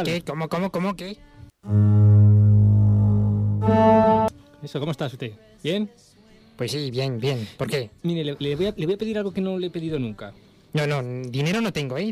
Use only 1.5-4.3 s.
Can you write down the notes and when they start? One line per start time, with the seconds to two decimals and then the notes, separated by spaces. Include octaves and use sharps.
1.66 G#2
2.40 G#1
3.64 A3